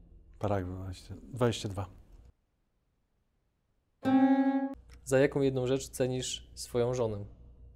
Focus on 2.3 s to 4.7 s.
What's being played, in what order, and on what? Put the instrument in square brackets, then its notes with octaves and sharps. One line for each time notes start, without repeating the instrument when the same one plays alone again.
[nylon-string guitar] C4 [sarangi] C#4